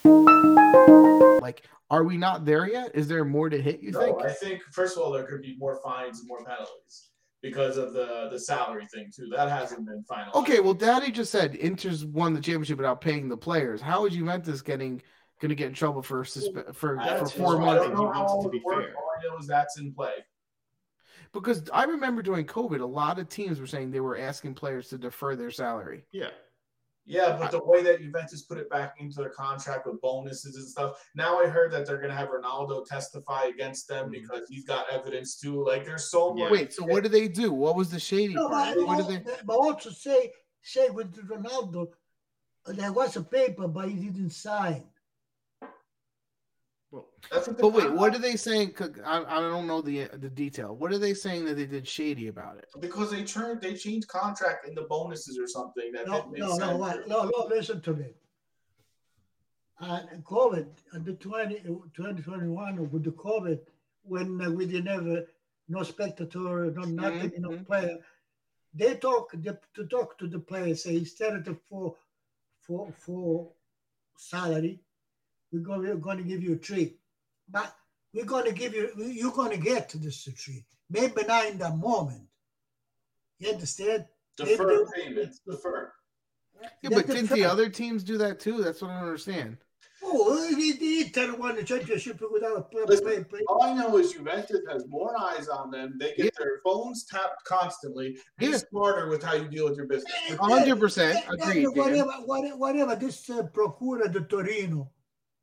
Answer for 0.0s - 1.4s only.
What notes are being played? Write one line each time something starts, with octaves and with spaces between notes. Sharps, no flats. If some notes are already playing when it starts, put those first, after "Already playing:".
D#4
E6
D#4
G#5
C5
D#4
A#5
C5